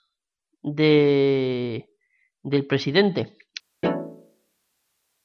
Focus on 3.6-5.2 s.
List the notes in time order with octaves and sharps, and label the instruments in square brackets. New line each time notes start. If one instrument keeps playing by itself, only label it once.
[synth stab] E3 F#3 A3 B3 C#4 D4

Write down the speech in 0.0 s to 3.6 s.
de, del presidente